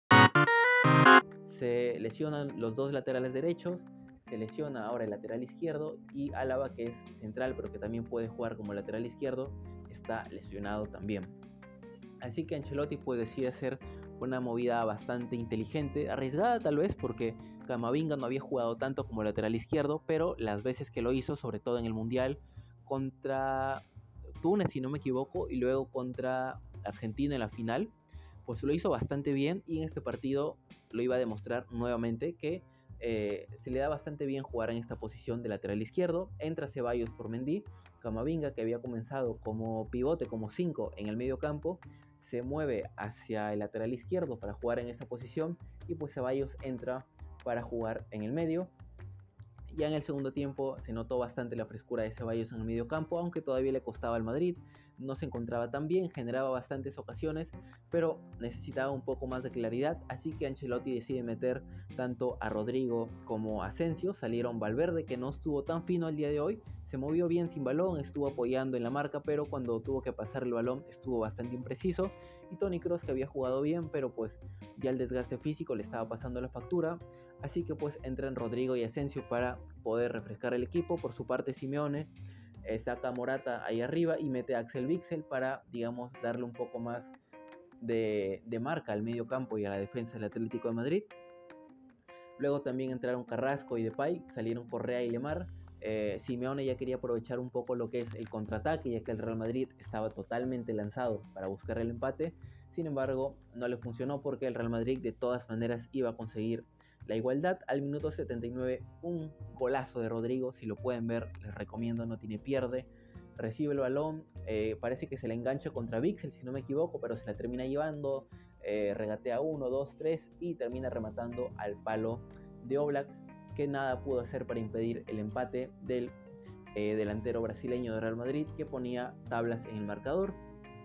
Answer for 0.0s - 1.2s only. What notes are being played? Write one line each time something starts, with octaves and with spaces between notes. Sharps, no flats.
G#2 B2 C#4 F#5 A#5
D3 F4
A#4
B4
C3 D#3
C4 F#4 G#4 F5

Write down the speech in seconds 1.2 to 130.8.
Se lesionan los dos laterales derechos. Se lesiona ahora el lateral izquierdo. Y Álava, que es central, pero que también puede jugar como lateral izquierdo, está lesionado también. Así que Ancelotti pues decide hacer una movida bastante inteligente, arriesgada tal vez porque Camavinga no había jugado tanto como lateral izquierdo, pero las veces que lo hizo, sobre todo en el Mundial, contra Túnez si no me equivoco, y luego contra Argentina en la final, pues lo hizo bastante bien y en este partido lo iba a demostrar nuevamente que eh, se le da bastante bien jugar en esta posición de lateral izquierdo. Entra Ceballos por Mendy, Camavinga que había comenzado como pivote, como 5 en el medio campo, se mueve hacia el lateral izquierdo para jugar en esa posición y pues Ceballos entra para jugar en el medio. Ya en el segundo tiempo se notó bastante la frescura de Ceballos en el medio campo, aunque todavía le costaba al Madrid, no se encontraba tan bien, generaba bastantes ocasiones, pero necesitaba un poco más de claridad, así que Ancelotti decide meter tanto a Rodrigo como a Asensio, salieron Valverde que no estuvo tan fino el día de hoy, se movió bien sin balón, estuvo apoyando en la marca, pero cuando tuvo que pasar el balón estuvo bastante impreciso. Y Tony Cross que había jugado bien, pero pues ya el desgaste físico le estaba pasando la factura. Así que pues entran Rodrigo y Asensio para poder refrescar el equipo. Por su parte Simeone eh, saca a Morata ahí arriba y mete a Axel Wixel para, digamos, darle un poco más de, de marca al medio campo y a la defensa del Atlético de Madrid. Luego también entraron Carrasco y Depay, salieron Correa y Lemar eh, Simeone ya quería aprovechar un poco lo que es el contraataque, ya que el Real Madrid estaba totalmente lanzado para buscar el empate. Sin embargo, no le funcionó porque el Real Madrid de todas maneras iba a conseguir la igualdad. Al minuto 79, un golazo de Rodrigo, si lo pueden ver, les recomiendo, no tiene pierde. Recibe el balón, eh, parece que se le engancha contra Vixel, si no me equivoco, pero se la termina llevando, eh, regatea 1, 2, 3 y termina rematando al palo de Oblak nada pudo hacer para impedir el empate del eh, delantero brasileño de Real Madrid que ponía tablas en el marcador.